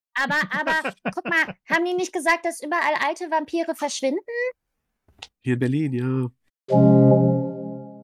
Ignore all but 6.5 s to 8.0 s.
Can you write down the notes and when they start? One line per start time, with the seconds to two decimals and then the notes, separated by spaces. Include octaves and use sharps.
6.70 C3 F3 G#3 C#4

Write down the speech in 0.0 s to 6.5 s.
Aber, aber, guck mal, haben die nicht gesagt, dass überall alte Vampire verschwinden? Hier in Berlin, ja.